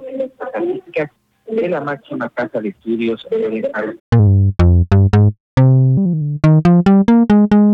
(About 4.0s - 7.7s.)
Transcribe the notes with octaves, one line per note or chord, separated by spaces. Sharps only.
A#2
G#2
G2
F2
G2
G#2
C3
G3
F3
D#3
D3
D#3
F3
G3
A#3
G#3
G#3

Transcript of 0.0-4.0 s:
estadísticas, de la máxima casa de estudios orientales.